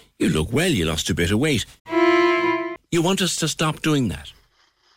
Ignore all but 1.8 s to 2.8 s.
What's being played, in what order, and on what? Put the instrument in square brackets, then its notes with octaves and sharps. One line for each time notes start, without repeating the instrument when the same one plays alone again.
[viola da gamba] E4 F4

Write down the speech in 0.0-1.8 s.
you look well, you lost a bit of weight.